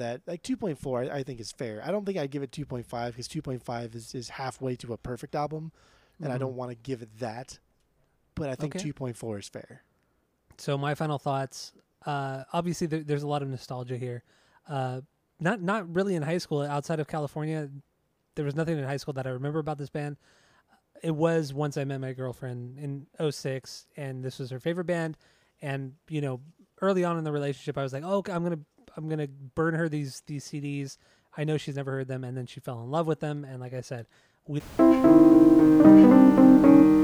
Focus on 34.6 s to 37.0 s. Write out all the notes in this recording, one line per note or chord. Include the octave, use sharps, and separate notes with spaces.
C4 E4
D#3 E4
D#3
D#3
D4
G3 D#4
B3
C4 D4
D#3 C4
D#3 C#4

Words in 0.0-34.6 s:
that, like 2.4, I, I think is fair. I don't think I'd give it 2.5 because 2.5 is, is halfway to a perfect album, and I Mhm. don't want to give it that. But I think Okay. 2.4 is fair. So my final thoughts. Uh, obviously, there, there's a lot of nostalgia here. Uh, not not really in high school. Outside of California, there was nothing in high school that I remember about this band. It was once I met my girlfriend in 06, and this was her favorite band. And you know, early on in the relationship, I was like, "Oh, I'm gonna I'm gonna burn her these these CDs." I know she's never heard them, and then she fell in love with them. And like I said, we